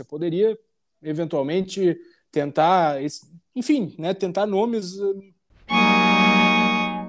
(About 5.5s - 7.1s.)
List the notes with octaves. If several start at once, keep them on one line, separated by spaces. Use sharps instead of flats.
F#3 G3 A#3 D#4 G#5 C#6 D#6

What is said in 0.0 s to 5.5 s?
Poderia, eventualmente, tentar, enfim, né, tentar nomes eh,